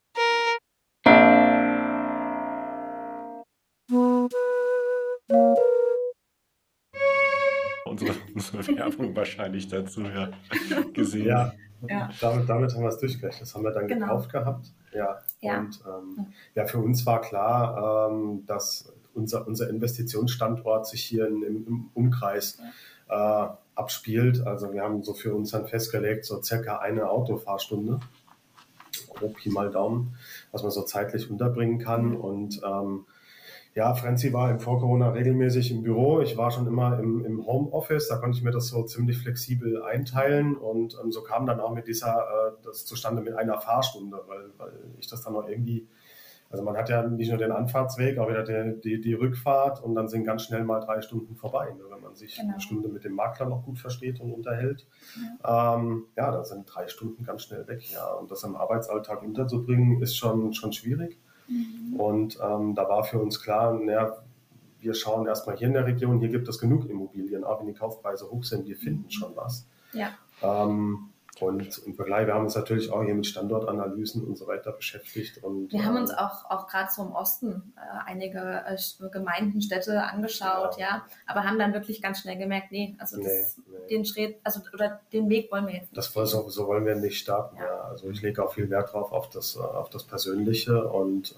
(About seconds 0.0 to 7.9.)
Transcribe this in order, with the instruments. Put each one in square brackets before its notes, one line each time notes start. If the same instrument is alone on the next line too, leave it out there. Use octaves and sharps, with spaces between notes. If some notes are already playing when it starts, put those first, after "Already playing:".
[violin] A#4
[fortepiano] A#1 [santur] A#3 E5 [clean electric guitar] C4 D4
[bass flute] B3
B4
[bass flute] A#3 [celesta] C#5 F5
[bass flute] A#4 [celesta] B4
[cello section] C#5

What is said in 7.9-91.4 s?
unsere, unsere Werbung wahrscheinlich dazu ja, gesehen. Ja, ja. Damit, damit haben wir es durchgerechnet. Das haben wir dann genau. gekauft gehabt. Ja. ja. Und ähm, ja, für uns war klar, ähm, dass unser, unser Investitionsstandort sich hier in, im, im Umkreis äh, abspielt. Also wir haben so für uns dann festgelegt, so circa eine Autofahrstunde grob Pi mal Daumen, was man so zeitlich unterbringen kann. Und ähm, ja, Franzi war im Vor-Corona regelmäßig im Büro. Ich war schon immer im, im Homeoffice. Da konnte ich mir das so ziemlich flexibel einteilen. Und ähm, so kam dann auch mit dieser, äh, das zustande mit einer Fahrstunde, weil, weil ich das dann noch irgendwie also man hat ja nicht nur den Anfahrtsweg, auch wieder die, die, die Rückfahrt und dann sind ganz schnell mal drei Stunden vorbei, ne, wenn man sich genau. eine Stunde mit dem Makler noch gut versteht und unterhält. Ja, ähm, ja da sind drei Stunden ganz schnell weg. Ja, und das im Arbeitsalltag unterzubringen, ist schon, schon schwierig. Mhm. Und ähm, da war für uns klar, naja, wir schauen erstmal hier in der Region, hier gibt es genug Immobilien, auch wenn die Kaufpreise hoch sind, wir finden schon was. Ja. Ähm, und im Vergleich, wir haben uns natürlich auch hier mit Standortanalysen und so weiter beschäftigt. Und, wir haben uns auch, auch gerade so im Osten äh, einige äh, Gemeinden, Städte angeschaut, ja. ja. aber haben dann wirklich ganz schnell gemerkt, nee, also nee, nee. den Schritt, also oder den Weg wollen wir jetzt nicht. Das voll so, so wollen wir nicht starten, ja. ja. Also ich lege auch viel Wert drauf auf das, äh, auf das Persönliche und ähm,